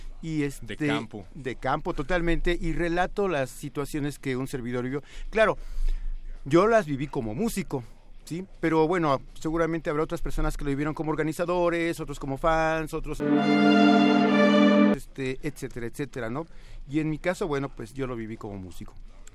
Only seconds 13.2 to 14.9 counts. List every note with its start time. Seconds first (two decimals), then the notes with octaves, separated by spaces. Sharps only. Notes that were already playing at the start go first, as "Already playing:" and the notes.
Already playing: D3 G#3 B3 D4
13.37 F5
14.29 D5